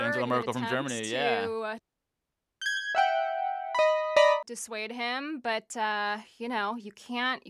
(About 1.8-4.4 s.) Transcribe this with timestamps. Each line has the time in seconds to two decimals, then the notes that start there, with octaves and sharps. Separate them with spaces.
2.61 G6 G#6
2.95 E5 F#5 G5
3.75 D#5 B5
4.16 D5 D#5 A#5 B5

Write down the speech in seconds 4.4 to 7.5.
dissuade him. But uh, you know, you can't.